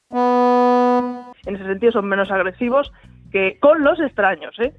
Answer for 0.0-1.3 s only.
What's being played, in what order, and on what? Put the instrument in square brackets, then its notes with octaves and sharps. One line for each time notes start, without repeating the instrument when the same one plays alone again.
[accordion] B3